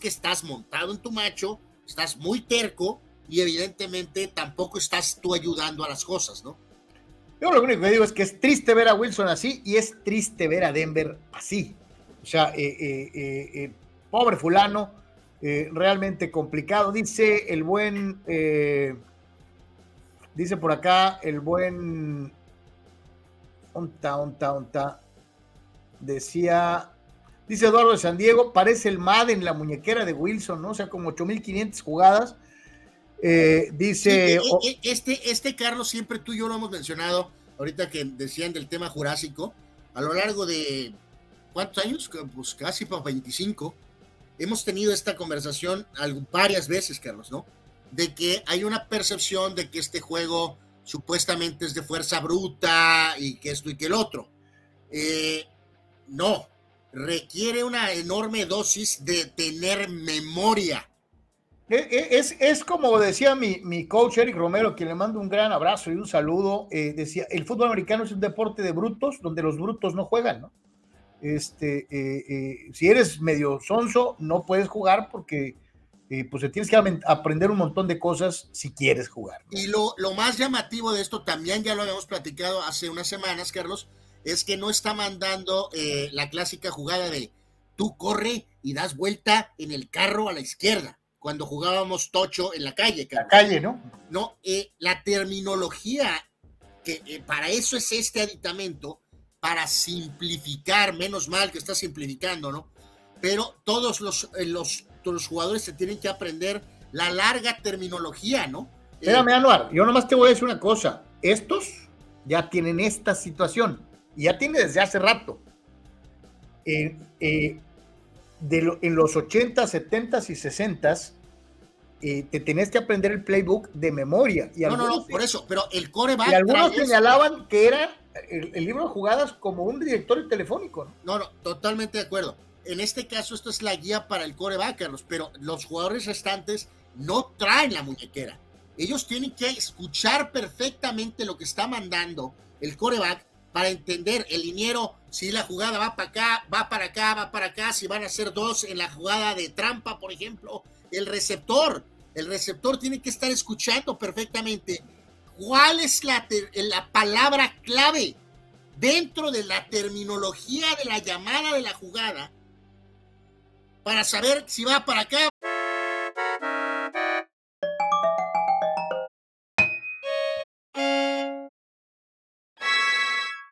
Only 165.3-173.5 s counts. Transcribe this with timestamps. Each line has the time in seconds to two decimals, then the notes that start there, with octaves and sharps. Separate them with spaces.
165.44 F4 A4 C#5 E5
166.17 F#4 A4 A#4 C#5 F#5 B5
166.41 C#4 D#4 A#4 E5
166.95 E4 F#4 D5 D#5 F#5 G5
167.63 D5
167.80 G#5
167.92 D6
168.03 E5
168.18 F#5
168.35 G#5
168.48 G5
168.62 D#5
168.77 A#5
168.91 C5
169.58 D#7
170.04 C#5 D#5
170.75 C#4 F5
172.61 C#6 E6 G#6 B6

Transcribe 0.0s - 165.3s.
que estás montado en tu macho, estás muy terco y evidentemente tampoco estás tú ayudando a las cosas, ¿no? Yo lo único que digo es que es triste ver a Wilson así y es triste ver a Denver así. O sea, eh, eh, eh, pobre fulano, realmente complicado. Dice el buen, dice por acá el buen, onta, onta, onta, decía, dice Eduardo de San Diego, parece el Madden, la muñequera de Wilson, ¿no? O sea, como 8500 jugadas. Eh, dice. Sí, este, este Carlos, siempre tú y yo lo hemos mencionado, ahorita que decían del tema jurásico, a lo largo de ¿cuántos años? Pues casi para 25. Hemos tenido esta conversación varias veces, Carlos, ¿no? De que hay una percepción de que este juego supuestamente es de fuerza bruta y que esto y que el otro. Eh, no, requiere una enorme dosis de tener memoria. E, e, es, es como decía mi, mi, coach Eric Romero, quien le mando un gran abrazo y un saludo, eh, decía, el fútbol americano es un deporte de brutos donde los brutos no juegan, ¿no? Este, eh, si eres medio sonso, no puedes jugar porque pues te tienes que aprender un montón de cosas si quieres jugar. Y lo, lo más llamativo de esto, también ya lo habíamos platicado hace unas semanas, Carlos, es que no está mandando la clásica jugada de tú corre y das vuelta en el carro a la izquierda cuando jugábamos tocho en la calle. La calle, ¿no? No, eh, la terminología, que eh, para eso es este aditamento, para simplificar, menos mal que está simplificando, ¿no? Pero todos los, eh, los, los jugadores se tienen que aprender la larga terminología, ¿no? Espérame, Anuar, yo nomás te voy a decir una cosa. Estos ya tienen esta situación, y ya tiene desde hace rato. Eh, de en los 80, 70 y 60 eh, te tenías que aprender el playbook de memoria. Y no, no, no, por eso, pero el coreback. Y algunos señalaban que era el, libro de jugadas como un directorio telefónico. ¿no? no, totalmente de acuerdo. En este caso, esto es la guía para el coreback, Carlos, pero los jugadores restantes no traen la muñequera. Ellos tienen que escuchar perfectamente lo que está mandando el coreback para entender el liniero si la jugada va para acá, va para acá, va para acá, si van a ser dos en la jugada de trampa, por ejemplo, el receptor, el receptor tiene que estar escuchando perfectamente cuál es la, la palabra clave dentro de la terminología de la llamada de la jugada para saber si va para acá,